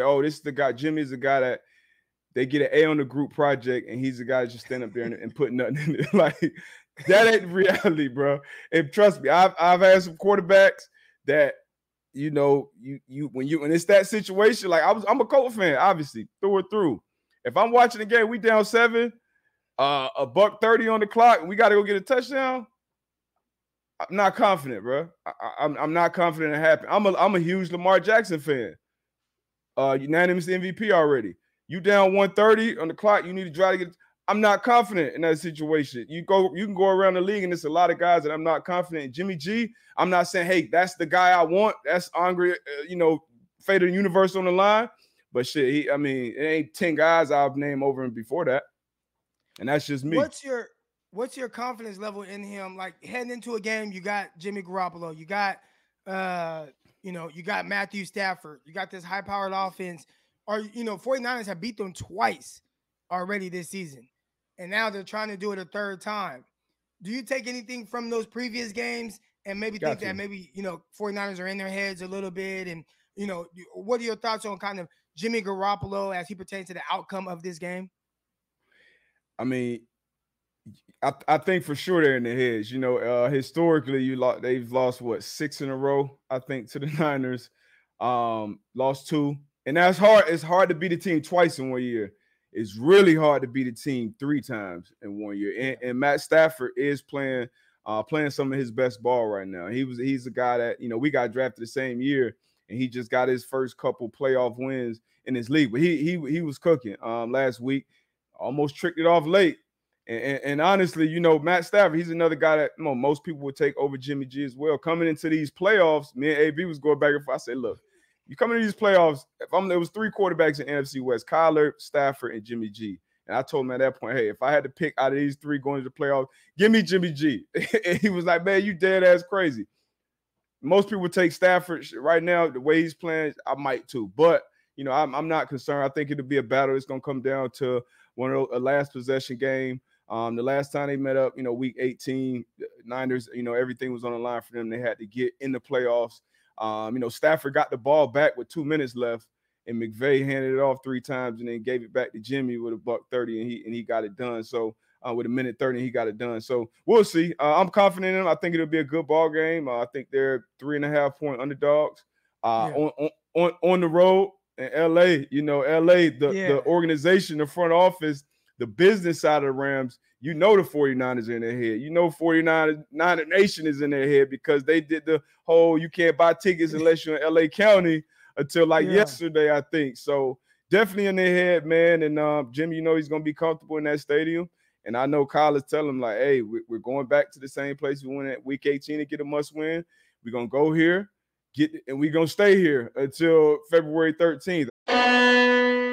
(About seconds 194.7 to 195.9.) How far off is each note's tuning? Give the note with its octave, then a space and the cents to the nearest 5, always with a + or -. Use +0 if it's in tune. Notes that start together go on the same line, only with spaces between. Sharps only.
B3 +0 B4 +0